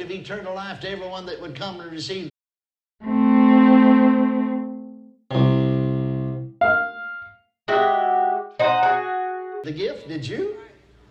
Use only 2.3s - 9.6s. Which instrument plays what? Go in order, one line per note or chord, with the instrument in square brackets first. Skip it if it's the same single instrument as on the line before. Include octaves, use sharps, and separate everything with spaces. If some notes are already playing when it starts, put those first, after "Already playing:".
[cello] A3 C4
[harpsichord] C2 C3
[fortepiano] F5
[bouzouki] G#3 F#4 G4 E5
D#4 C5 F#5
F#4 G#4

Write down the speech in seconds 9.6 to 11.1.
the gift. Did you?